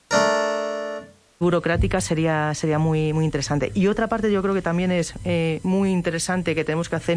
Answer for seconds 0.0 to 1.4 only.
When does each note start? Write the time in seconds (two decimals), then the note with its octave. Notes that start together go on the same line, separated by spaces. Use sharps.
0.11 A3 D4 A#4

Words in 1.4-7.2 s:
burocráticas sería, sería muy, muy interesante. Y otra parte yo creo que también es eh, muy interesante que tenemos que hacer